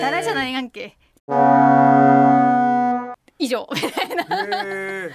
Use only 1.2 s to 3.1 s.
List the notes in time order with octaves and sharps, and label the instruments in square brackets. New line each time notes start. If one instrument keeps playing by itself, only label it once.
[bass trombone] C#3 [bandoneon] B3